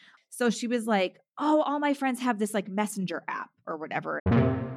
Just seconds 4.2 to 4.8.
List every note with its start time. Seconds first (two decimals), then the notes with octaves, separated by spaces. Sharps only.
4.26 F#2
4.31 A#2
4.36 C3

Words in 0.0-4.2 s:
So she was like, Oh, all my friends have this like messenger app or whatever